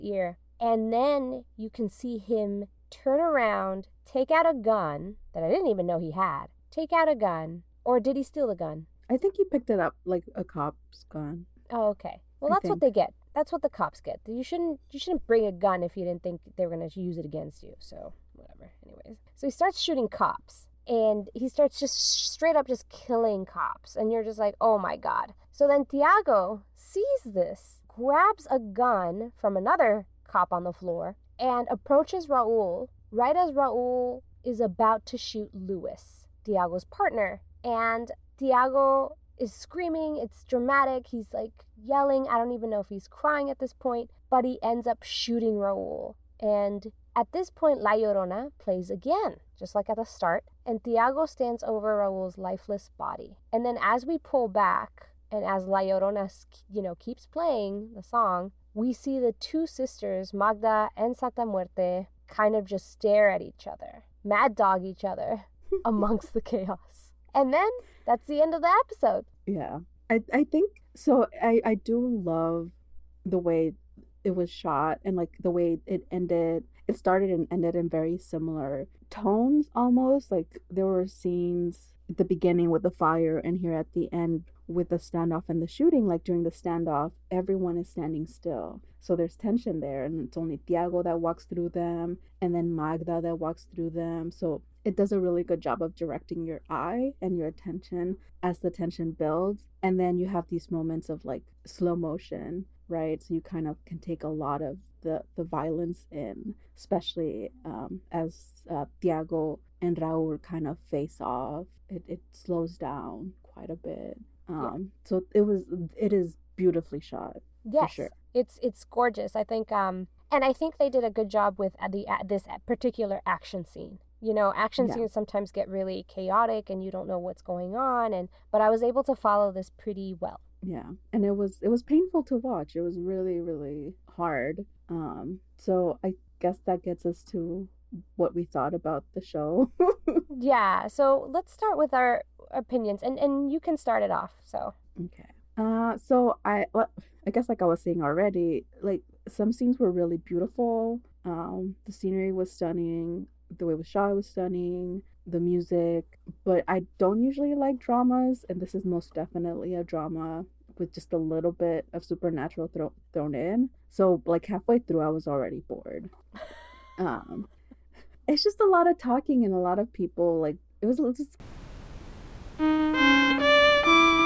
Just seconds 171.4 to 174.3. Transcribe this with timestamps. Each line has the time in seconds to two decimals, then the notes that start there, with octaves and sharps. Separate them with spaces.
172.60 D#4
172.96 C#4 C5
173.41 D5
173.85 E4 D6